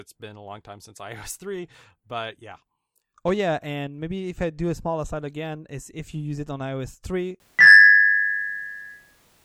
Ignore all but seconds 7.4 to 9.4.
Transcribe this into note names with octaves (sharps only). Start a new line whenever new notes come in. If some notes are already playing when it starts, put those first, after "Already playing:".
G#6 A6 B6